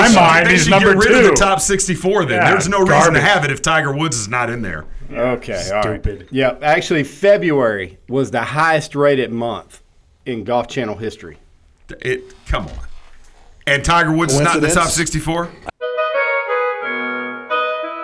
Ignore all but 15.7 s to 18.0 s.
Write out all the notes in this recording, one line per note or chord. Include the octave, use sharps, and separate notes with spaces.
B4 D#5
B4 D#5
A#4 C#5
G#4 B4
B2 G#3 B3 A#4 C#5
B4 D#5
E4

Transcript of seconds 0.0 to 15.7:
they should, mind, they he's should number get rid of two. the top 64 then. Yeah, There's no reason to have it if Tiger Woods is not in there. Okay, all right. Stupid. Yeah, actually, February was the highest rated month in Golf Channel history. It come on. And Tiger Woods is not in the top 64?